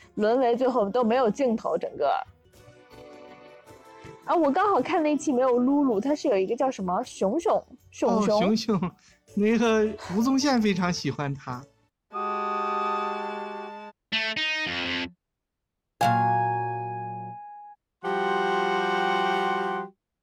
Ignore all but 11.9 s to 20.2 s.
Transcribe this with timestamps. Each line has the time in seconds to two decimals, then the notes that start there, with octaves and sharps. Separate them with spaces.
12.15 G#3 F#4 G4 F#5 A5 D#6
14.13 A3
14.37 D#4
14.67 F2
14.85 F2
16.01 A#2 F#3 F5 G#5
18.04 F3 G3 F#4 G4 F#5 C6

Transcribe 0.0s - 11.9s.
沦为最后都没有镜头。整个啊，我刚好看那期没有露露，他是有一个叫什么熊熊熊熊熊，那个吴宗宪非常喜欢他。